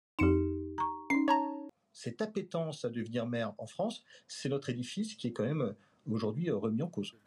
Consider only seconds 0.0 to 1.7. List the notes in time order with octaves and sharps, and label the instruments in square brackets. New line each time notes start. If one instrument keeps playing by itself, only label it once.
[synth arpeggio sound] F2 C#7 E7 [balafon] D#4 G4
[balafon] A#5 C#6
[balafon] C#4 D#4 [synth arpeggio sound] C7
[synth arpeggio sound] C#5 A5 A#5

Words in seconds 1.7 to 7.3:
cette appétence à devenir maire en France, c'est notre édifice qui est quand même aujourd'hui remis en cause.